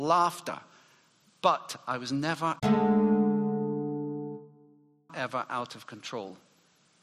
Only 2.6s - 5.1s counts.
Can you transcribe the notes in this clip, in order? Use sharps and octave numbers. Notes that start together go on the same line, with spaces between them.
D3 G#3 A3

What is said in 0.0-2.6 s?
laughter. But I was never,